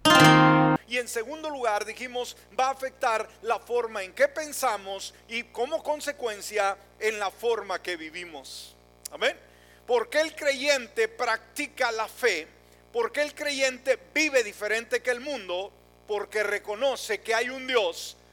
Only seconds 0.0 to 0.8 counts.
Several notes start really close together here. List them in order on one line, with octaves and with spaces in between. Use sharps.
D#4 F4 C4 D#3 A#3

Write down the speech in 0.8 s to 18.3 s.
Y en segundo lugar, dijimos, va a afectar la forma en que pensamos y como consecuencia en la forma que vivimos. Amén. Porque el creyente practica la fe, porque el creyente vive diferente que el mundo, porque reconoce que hay un Dios